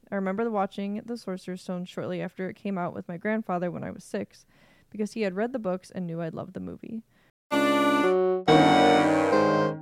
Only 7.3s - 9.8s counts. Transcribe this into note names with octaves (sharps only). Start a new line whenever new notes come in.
C#2 D4
F#3
G1 G2 D#3 C#4 F#5
G#2 C5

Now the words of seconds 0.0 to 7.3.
I remember watching The Sorcerer's Stone shortly after it came out with my grandfather when I was six, because he had read the books and knew I loved the movie.